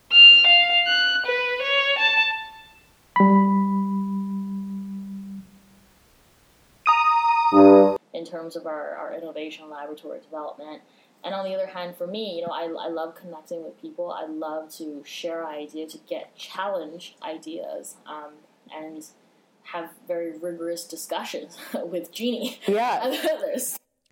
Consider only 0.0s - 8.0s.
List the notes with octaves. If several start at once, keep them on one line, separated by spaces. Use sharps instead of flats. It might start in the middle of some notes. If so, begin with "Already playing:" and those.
F6
F5
F#6
B4
C#5
A5
G3 B5
A#5 D#6 D#7
G2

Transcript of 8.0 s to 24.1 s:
in terms of our, our innovation laboratory development. And on the other hand, for me, you know, I, I love connecting with people. I love to share ideas, to get challenge ideas, um, and have very rigorous discussions with Jeanny yeah. and others.